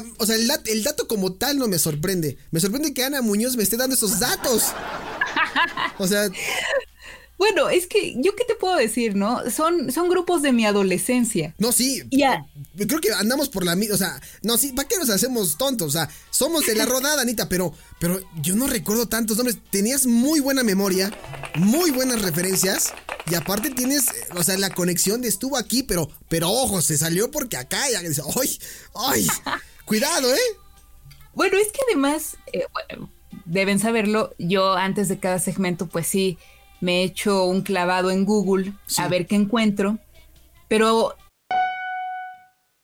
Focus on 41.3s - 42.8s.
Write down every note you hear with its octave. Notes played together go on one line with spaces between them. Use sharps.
F#5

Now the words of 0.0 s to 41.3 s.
o sea el dato como tal no me sorprende. Me sorprende que Ana Muñoz me esté dando esos datos. O sea, Bueno, es que yo qué te puedo decir, ¿no? Son, son grupos de mi adolescencia. no, sí. Ya. Creo que andamos por la misma. O sea, no, sí, ¿para qué nos hacemos tontos? O sea, somos de la rodada, Anita, pero, pero yo no recuerdo tantos nombres. Tenías muy buena memoria, muy buenas referencias. Y aparte tienes, o sea, la conexión de estuvo aquí, pero, pero ojo, se salió porque acá ya dice, ¡ay! ¡ay! Cuidado, ¿eh? Bueno, es que además, eh, bueno, deben saberlo, yo antes de cada segmento, pues sí, me he hecho un clavado en Google Sí. a ver qué encuentro. Pero